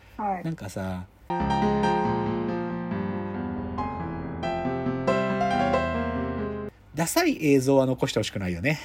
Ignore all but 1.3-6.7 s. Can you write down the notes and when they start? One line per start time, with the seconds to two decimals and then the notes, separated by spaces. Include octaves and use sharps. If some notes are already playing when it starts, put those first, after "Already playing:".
Already playing: F3 G5 A#5
1.40 C#2
1.50 G5 A#5
1.62 G#3
1.83 F3 G5 A#5
2.05 A#2
2.26 A#2
2.49 F3
2.70 F3
2.91 G2
3.12 F3
3.34 E2
3.56 E1
3.78 F1 G#5 C6
4.00 E3
4.22 F1
4.43 F3 E5 G5
4.65 C3
4.86 C3
5.07 G3 C5 E5
5.30 G3
5.41 F5
5.51 E2 G5
5.59 C#5 F5
5.73 E2 C5 E5
5.94 A#3
6.16 C3
6.38 G#3